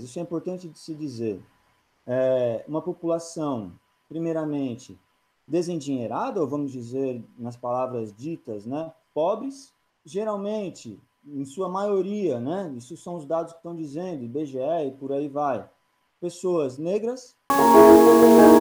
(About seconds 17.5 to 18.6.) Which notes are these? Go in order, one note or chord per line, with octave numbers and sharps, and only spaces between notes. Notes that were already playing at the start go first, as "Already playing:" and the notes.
Already playing: C#4 C#5
A#3 A#4
E4 G#4
E4
A#3
A#3
D#4 G#4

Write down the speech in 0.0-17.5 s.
Isso é importante de se dizer. É uma população, primeiramente, desendinheirada, ou vamos dizer, nas palavras ditas, né, pobres, geralmente, em sua maioria, né, isso são os dados que estão dizendo, IBGE e por aí vai, pessoas negras